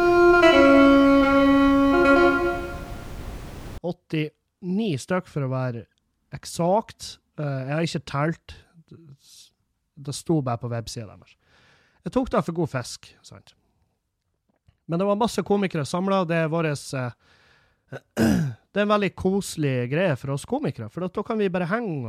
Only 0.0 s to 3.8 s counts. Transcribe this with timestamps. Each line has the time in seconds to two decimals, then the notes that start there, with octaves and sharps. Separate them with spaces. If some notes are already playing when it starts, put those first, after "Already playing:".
Already playing: F4
0.33 F4
0.42 E4
0.53 C#4
1.23 C#4
1.93 F4
2.04 C#4
2.16 F4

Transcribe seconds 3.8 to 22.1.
89 stykk, for å være eksakt. Uh, jeg har ikke telt. Det sto bare på websida deres. Jeg tok det for god fisk, sant. Men det var masse komikere samla. Det er våres eh, Det er en veldig koselig greie for oss komikere, for da kan vi bare henge